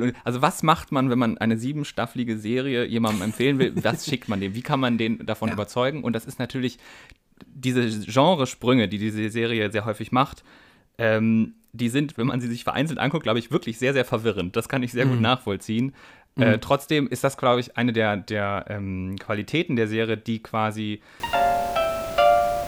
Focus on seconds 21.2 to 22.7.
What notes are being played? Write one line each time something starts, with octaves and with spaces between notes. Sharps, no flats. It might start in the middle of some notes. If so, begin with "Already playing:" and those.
A#5
A#2 G3 C#4 F4 F5 A5
E5 G5
D5 F5